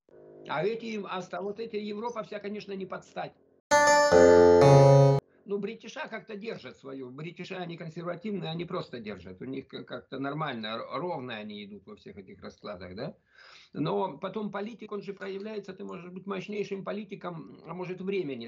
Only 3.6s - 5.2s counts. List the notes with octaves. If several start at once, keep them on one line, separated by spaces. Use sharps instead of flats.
D4
D5
F2
C#3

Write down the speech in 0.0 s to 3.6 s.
А эти, а вот эти Европа вся, конечно, не подстать